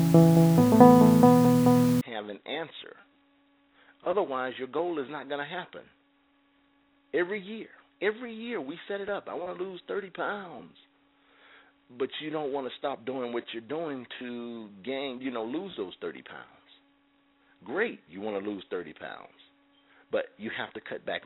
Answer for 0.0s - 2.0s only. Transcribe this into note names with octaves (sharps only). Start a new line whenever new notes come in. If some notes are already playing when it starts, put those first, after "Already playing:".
Already playing: C#3 E3 C#4
E3
E3
A2 B3
A3
E3 B3
E3 A3
B2 B3
B2 B3
B2 B3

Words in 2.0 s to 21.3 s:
have an answer. Otherwise, your goal is not going to happen. Every year, every year we set it up. I want to lose 30 pounds. But you don't want to stop doing what you're doing to gain, you know, lose those 30 pounds. Great, you want to lose 30 pounds. But you have to cut back